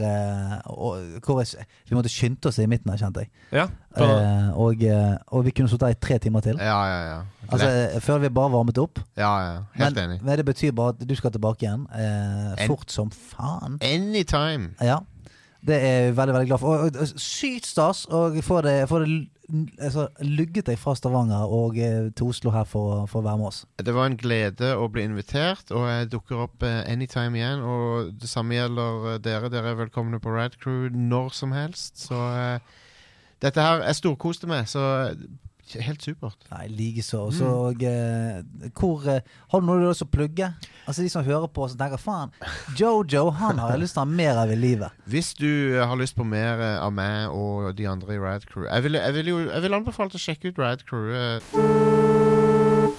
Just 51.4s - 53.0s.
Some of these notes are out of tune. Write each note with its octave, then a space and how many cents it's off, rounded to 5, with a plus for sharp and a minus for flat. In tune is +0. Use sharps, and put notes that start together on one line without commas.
D3 +0 G#3 +30 A4 +0